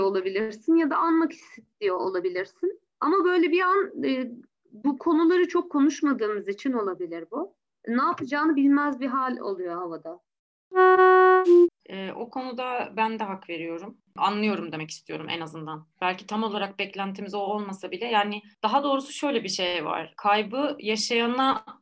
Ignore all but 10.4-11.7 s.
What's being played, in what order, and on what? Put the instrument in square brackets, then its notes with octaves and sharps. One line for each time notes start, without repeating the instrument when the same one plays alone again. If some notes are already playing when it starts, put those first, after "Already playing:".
[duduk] F#4
F#4
[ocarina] F4